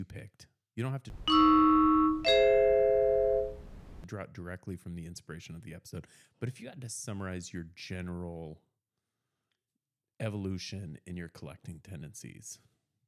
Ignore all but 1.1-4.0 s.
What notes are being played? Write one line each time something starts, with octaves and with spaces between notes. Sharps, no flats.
D#4 C#6 E6
G#4 C5 E5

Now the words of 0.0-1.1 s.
picked, you don't have to